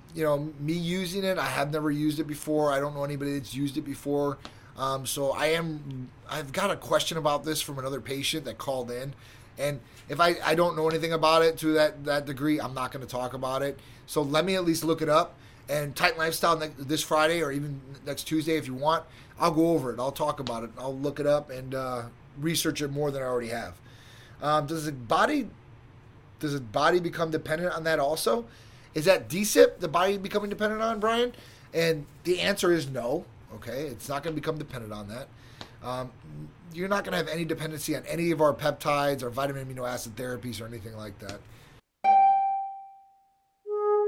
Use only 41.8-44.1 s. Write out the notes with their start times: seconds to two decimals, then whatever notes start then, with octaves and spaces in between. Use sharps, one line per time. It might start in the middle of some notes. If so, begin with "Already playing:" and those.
42.04 G5
43.67 G#4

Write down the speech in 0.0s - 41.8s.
you know, me using it, I have never used it before. I don't know anybody that's used it before. Um, so I am. I've got a question about this from another patient that called in, and if I, I don't know anything about it to that that degree, I'm not going to talk about it. So let me at least look it up. And Titan Lifestyle next, this Friday or even next Tuesday, if you want, I'll go over it. I'll talk about it. I'll look it up and uh, research it more than I already have. Um, does the body does the body become dependent on that also? Is that DSIP the body becoming dependent on, Brian? And the answer is no. Okay, it's not going to become dependent on that. Um, you're not going to have any dependency on any of our peptides or vitamin amino acid therapies or anything like that.